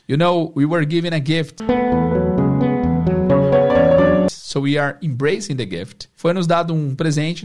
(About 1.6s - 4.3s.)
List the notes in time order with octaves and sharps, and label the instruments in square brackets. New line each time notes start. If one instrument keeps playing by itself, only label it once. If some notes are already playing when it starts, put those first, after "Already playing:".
Already playing: [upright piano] A3 A4
[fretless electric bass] B3
[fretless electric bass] E2 [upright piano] B4
[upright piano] A4
[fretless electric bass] F#3 [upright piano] B3 B4
[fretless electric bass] C#3 [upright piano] G#3 G#4
[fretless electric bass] B3
E2
F#3
[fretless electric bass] C#3 [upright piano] C#4 C#5
[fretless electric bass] B3 [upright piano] C#4 C#5
[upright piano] D5
[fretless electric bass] E2 [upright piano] C#4 C#5
[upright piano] C#5
[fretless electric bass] F#3 [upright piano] D4 D5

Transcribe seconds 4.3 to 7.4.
so we are embracing the gift. Foi nos dado um presente,